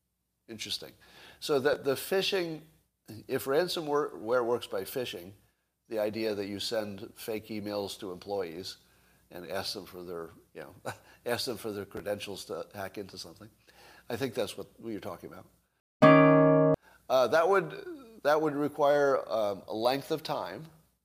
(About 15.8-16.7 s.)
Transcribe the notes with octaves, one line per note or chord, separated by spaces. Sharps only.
D#3 C#4 D6